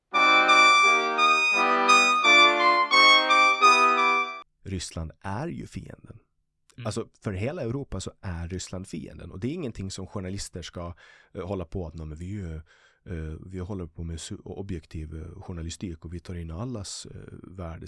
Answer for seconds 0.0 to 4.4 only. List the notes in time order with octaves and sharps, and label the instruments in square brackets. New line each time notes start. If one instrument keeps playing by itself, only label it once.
[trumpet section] G3 C4 D#4 F#4 D6
D6
A#3 D#4 G4
D#6
G3 B3 E4 G4
D#6
A3 D4 F4 D6
C6
C4 D#4 G4 C#6
D6
B3 E4 G4 D#6
D6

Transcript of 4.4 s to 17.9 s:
Ryssland är ju fienden. Mm. Alltså för hela Europa så är Ryssland fienden och det är ingenting som journalister ska uh, hålla på att, men vi, uh, vi håller på med objektiv uh, journalistik och vi tar in allas uh, värde.